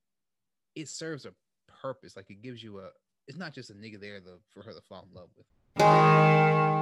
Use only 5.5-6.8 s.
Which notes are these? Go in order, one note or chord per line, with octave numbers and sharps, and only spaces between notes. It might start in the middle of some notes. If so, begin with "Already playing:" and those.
D#3 G#3